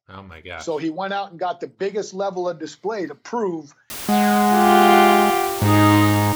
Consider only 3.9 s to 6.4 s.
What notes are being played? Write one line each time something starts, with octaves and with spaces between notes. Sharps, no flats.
G#3 F#5
F4 G4
G#2 D#4 G#4